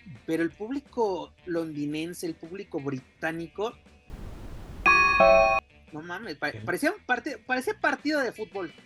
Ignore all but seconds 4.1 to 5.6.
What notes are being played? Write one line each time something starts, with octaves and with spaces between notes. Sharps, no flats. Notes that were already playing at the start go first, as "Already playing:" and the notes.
G4 C#6 G#6 D#7
C#5 E5 G5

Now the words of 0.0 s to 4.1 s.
pero el público londinense, el público británico,